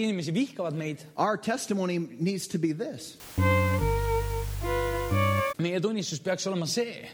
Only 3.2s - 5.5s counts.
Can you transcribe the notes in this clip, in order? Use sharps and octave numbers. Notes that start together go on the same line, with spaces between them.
F#2 D4 C5
G1 A#4
F4 B4
G2 C#5 D5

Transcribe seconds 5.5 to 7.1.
meie tunnistus peaks olema see.